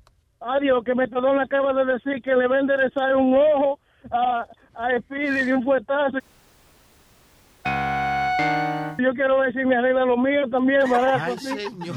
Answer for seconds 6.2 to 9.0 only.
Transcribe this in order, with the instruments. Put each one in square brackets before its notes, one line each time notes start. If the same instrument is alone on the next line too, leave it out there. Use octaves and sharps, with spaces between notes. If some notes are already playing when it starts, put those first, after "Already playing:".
[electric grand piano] C#2 D#7 [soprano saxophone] F#5
[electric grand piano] D#3 D4 C7